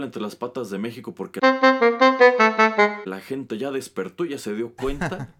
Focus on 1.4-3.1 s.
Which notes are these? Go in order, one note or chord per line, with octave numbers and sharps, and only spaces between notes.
C4
C4
A#3
C4
B3
A3
A3
G#3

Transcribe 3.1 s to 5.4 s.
la gente ya despertó y ya se dio cuenta